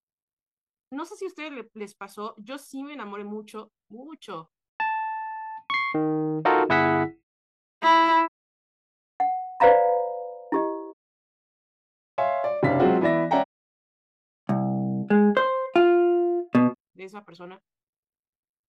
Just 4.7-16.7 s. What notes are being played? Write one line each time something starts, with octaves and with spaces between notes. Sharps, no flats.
A5
C#6 C7
D#3
D#4 F4 F#4 A4 A#4 D#5
G1 E4 G#4 F#5 E6 B6
E4
F#5
B4 C5 D5 F5 A#5 B5
E4 G4 D#5
C#5 E5 F5 G#5 C6
D5
F#1 C3 C#4 D4 F5 B6
F#3 G#3 C4 F4 F#4
E3 B3 D5 E5 A#6
C#4 D5 E5 F#5 G5 A#5
C2
G#3
C5
F4
B2